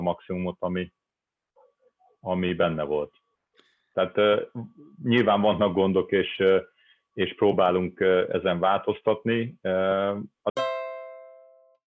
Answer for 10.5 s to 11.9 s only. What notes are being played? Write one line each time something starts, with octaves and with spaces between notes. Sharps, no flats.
C5 E5